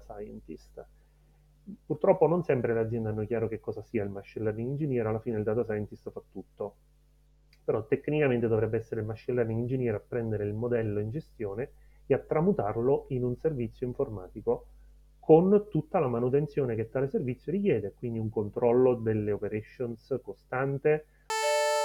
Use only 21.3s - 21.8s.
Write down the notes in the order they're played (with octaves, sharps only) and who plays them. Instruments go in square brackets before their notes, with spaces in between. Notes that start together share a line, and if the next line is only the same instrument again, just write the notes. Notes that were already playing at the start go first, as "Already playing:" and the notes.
Already playing: [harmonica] A4
[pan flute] D5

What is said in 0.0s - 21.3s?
scientist. Purtroppo non sempre le aziende hanno chiaro che cosa sia il machine learning engineer, alla fine il data scientist fa tutto. Però tecnicamente dovrebbe essere il machine learning engineer a prendere il modello in gestione e a tramutarlo in un servizio informatico con tutta la manutenzione che tale servizio richiede, quindi un controllo delle operations costante,